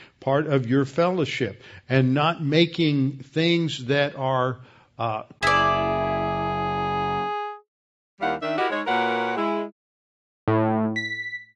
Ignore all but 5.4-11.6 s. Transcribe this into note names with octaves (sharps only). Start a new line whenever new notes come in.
F#1 E4 G#4 D5
D#2 D#3 G3 E4 F5 F#5
D#3 D4 E5
E4 F#4 G4 A#4 D#5 F#5
G#2 G#3 C#5
A#2 F#4 A#4 B4 C#5 F#5
G#3 E4
A2
B6